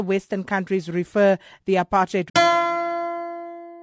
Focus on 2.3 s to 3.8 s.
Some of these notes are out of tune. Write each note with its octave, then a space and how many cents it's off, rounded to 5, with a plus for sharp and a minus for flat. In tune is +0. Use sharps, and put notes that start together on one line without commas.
F4 -40